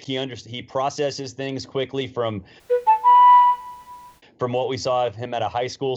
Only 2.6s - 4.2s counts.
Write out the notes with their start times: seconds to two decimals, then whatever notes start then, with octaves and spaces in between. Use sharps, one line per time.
2.70 B4
2.87 A5
3.04 B5